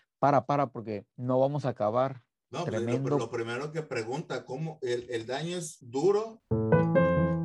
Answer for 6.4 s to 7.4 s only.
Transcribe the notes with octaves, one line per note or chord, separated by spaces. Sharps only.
A2
E3 B4
F2 C5
E3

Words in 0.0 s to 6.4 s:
para, para, porque no vamos a acabar. No, pues, lo, primero que pregunta, ¿cómo el, daño es duro?